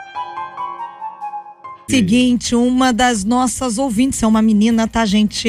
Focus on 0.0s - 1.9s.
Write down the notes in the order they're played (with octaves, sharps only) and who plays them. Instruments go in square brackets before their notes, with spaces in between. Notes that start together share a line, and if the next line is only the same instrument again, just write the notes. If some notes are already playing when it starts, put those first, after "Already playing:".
Already playing: [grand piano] G5
[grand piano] G#5 [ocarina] B5
[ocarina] A5 [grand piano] C6
[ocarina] B5 [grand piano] C#6
[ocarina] A#5
A5
G#5
[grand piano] C6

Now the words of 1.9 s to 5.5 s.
Seguinte, uma das nossas ouvintes, é uma menina, tá, gente?